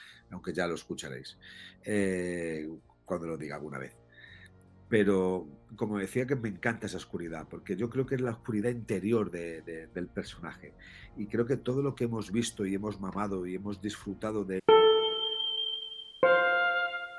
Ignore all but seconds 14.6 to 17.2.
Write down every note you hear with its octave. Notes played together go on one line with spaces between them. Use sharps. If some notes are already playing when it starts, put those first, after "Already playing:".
A4 G7
C5 F5